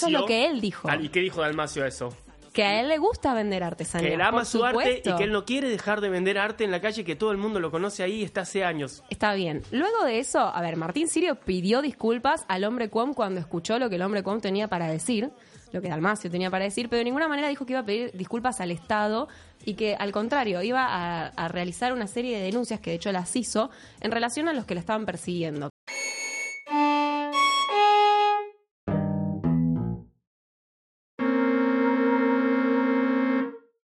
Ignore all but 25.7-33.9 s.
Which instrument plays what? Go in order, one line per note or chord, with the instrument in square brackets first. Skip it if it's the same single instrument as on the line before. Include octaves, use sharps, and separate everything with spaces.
[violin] C#7
D4
C#6
G#4
[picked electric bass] G2 D#3
E2
A#1
[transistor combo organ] A#3 C4 C#4 [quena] A#4